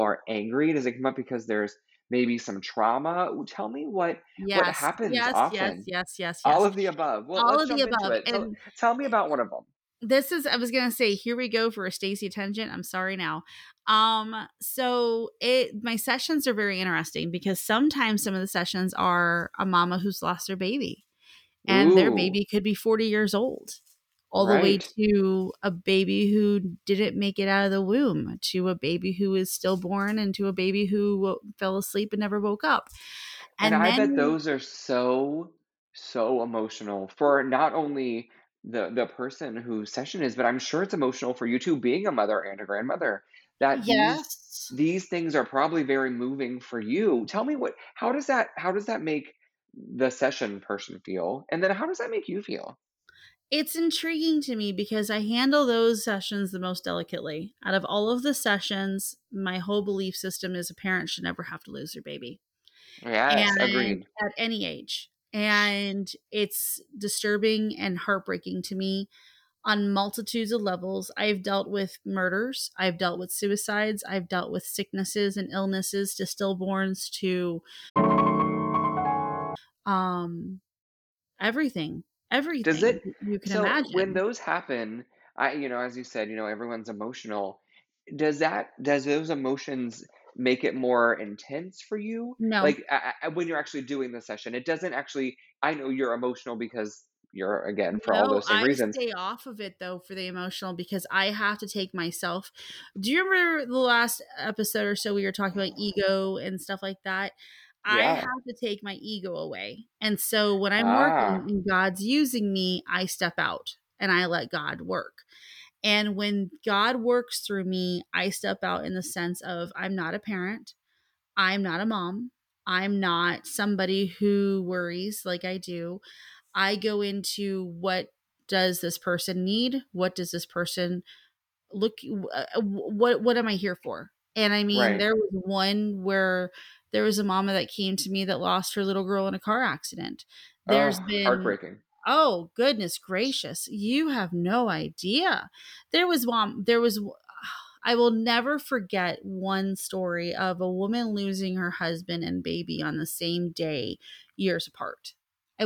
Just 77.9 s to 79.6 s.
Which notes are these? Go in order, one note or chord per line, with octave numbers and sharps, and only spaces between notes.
D#3 F#3 A3 C#4 C6
C#6
C6
C#6
C6
C#6
C#6
C6
F#5
G#5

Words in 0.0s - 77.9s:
are angry? Does it come up because there's maybe some trauma? Tell me what what Yes, happens yes, yes, yes, yes, All of the above. Well, All of the above. Tell tell me about one of them. This is I was gonna say, here we go for a Stacy tangent. I'm sorry now. Um, so it my sessions are very interesting because sometimes some of the sessions are a mama who's lost their baby and their baby could be 40 years old. All the way to a baby who didn't make it out of the womb, to a baby who is stillborn, and to a baby who wo- fell asleep and never woke up. And And I bet then, those are so, so emotional for not only the the person whose session is, but I'm sure it's emotional for you too, being a mother and a grandmother, that these these things are probably very moving for you. Tell me what how does that how does that make the session person feel? And then how does that make you feel? It's intriguing to me because I handle those sessions the most delicately. Out of all of the sessions, my whole belief system is a parent should never have to lose their baby. Yes, And agreed. at any age. And it's disturbing and heartbreaking to me on multitudes of levels. I've dealt with murders, I've dealt with suicides, I've dealt with sicknesses and illnesses to stillborns to